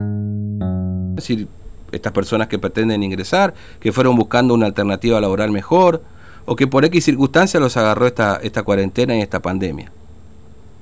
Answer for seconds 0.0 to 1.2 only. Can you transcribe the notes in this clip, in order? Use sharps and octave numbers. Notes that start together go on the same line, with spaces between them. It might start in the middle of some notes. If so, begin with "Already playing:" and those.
Already playing: G#2 G#3
F#2 F#3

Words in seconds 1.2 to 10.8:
Es decir, estas personas que pretenden ingresar, que fueron buscando una alternativa laboral mejor, o que por X circunstancias los agarró esta, esta cuarentena y esta pandemia.